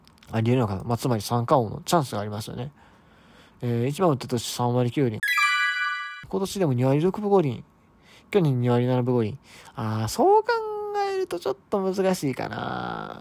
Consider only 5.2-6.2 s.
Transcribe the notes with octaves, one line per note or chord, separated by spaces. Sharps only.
D6 F#6 G#6 B6 D7